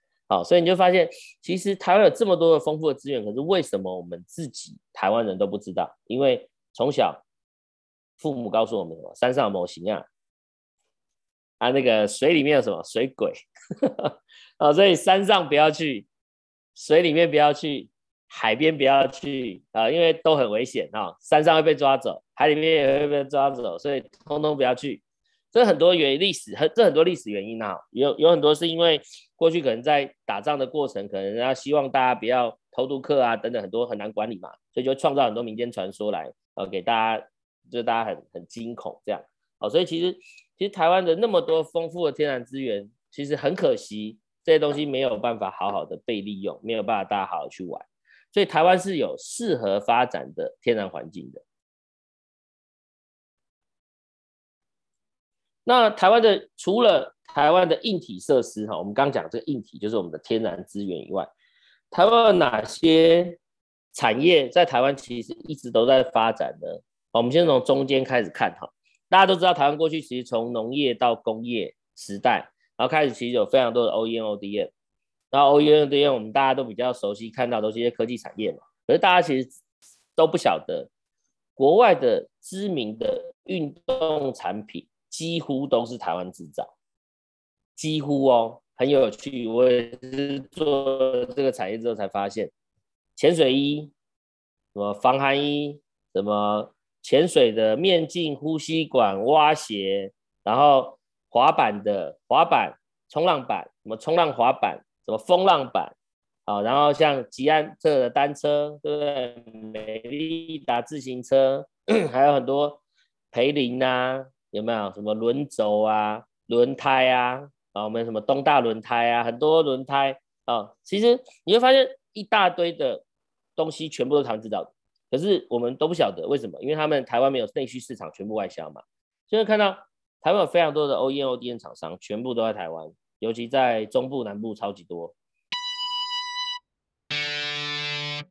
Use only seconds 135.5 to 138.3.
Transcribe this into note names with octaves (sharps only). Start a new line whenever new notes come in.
B5
D3